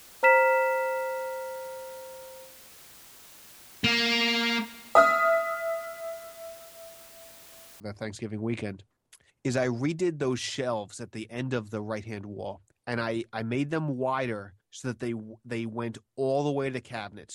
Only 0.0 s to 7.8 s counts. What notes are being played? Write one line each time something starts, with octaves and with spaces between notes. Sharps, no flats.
C5 A#5 F6 B6 E7
A#3
E5 D#6 F6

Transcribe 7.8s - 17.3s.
the Thanksgiving weekend is I redid those shelves at the end of the right hand wall and I I made them wider so that they they went all the way to the cabinets